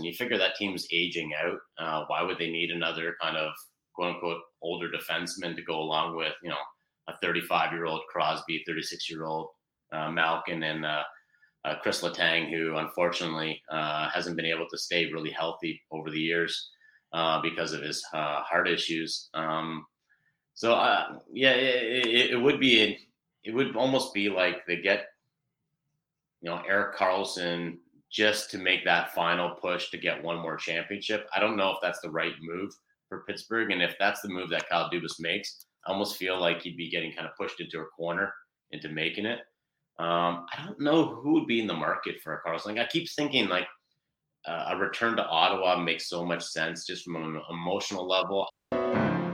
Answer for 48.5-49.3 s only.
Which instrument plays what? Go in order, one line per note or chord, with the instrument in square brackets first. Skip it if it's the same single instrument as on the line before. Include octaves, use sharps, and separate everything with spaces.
[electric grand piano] B3 D4 F#4 C5 C#5 E5
D#2 G#2 C#3 A3 C5
F3